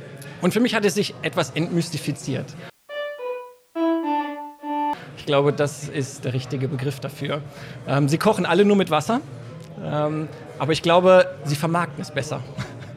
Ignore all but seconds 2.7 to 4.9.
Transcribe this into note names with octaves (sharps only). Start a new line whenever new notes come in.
D5
B4
E4
D4
D4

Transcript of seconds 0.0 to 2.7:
Und für mich hat es sich etwas entmystifiziert.